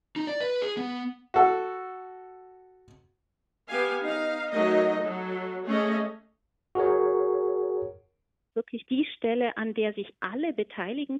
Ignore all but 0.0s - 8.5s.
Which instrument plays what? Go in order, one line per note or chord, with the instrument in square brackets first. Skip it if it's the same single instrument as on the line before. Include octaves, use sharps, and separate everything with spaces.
[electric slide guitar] D#4
D5
B4
G#4
B3
[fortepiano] F#4 A4
[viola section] B3 G4 F5 G#5
D#4 F5
F#3 A3 D#4 A#4 D#5
F#3 A4
A3 C#4 G#4 D#5
[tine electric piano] F#4 G#4 A#4 C#5